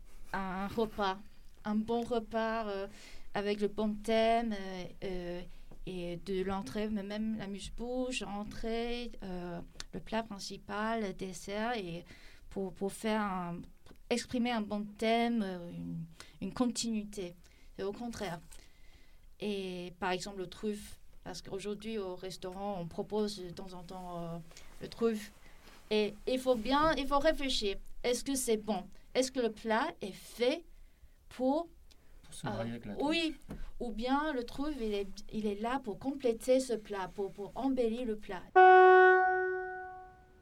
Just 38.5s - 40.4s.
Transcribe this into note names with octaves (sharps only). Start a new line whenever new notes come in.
F#4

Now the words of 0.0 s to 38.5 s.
un repas, un bon repas avec le bon thème euh, euh, et de l'entrée, mais même la muse-bouche, entrée, euh, le plat principal, dessert, et pour, pour faire exprimer un bon thème, une, continuité. C'est au contraire. Et par exemple, le truffe, parce qu'aujourd'hui au restaurant, on propose de temps en temps le truffe. Et il faut bien, il faut réfléchir. Est-ce que c'est bon? Est-ce que le plat est fait Pour se Ah, marier avec la oui, ou bien le truffe, il est, il est là pour compléter ce plat, pour, pour embellir le plat.